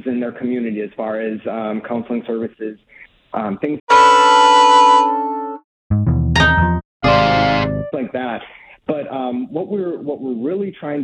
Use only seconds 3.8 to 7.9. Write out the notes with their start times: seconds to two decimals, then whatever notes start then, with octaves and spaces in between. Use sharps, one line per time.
3.90 C#4 D4 A4 B4
5.91 G#2
6.07 D#2 B2 E3
6.35 D#4 A#5
6.58 E2 F3
7.04 G#1 C3 G#4 C5 D5 F5